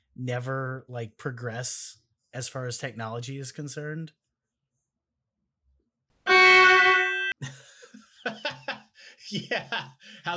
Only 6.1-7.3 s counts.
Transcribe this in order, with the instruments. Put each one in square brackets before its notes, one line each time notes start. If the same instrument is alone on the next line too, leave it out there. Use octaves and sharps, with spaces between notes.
[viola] F#4 [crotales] G6
[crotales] B6 E7 G7
G6
B6 E7 G7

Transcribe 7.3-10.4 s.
yeah, how